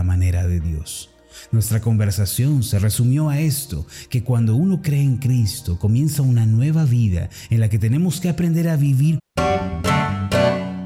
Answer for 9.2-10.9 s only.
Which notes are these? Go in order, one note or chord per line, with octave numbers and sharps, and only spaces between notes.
E2 G3 D4 F#4
F#2
F#2
E2
F#2 D3 A3 D4 A4
G2
F#2 B2 A3 D4